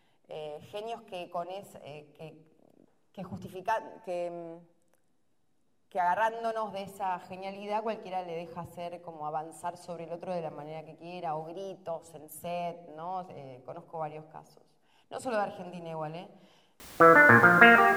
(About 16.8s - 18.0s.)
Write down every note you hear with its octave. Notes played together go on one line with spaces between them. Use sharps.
E3
D4
A#2
F3
A#3
G4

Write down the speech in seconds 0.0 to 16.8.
eh, genios que con eh, que, que justifican, que, mm, que agarrándonos de esa genialidad cualquiera le deja hacer como avanzar sobre el otro de la manera que quiera, o gritos en set, ¿no? Eh, conozco varios casos. No solo de Argentina igual, ¿eh?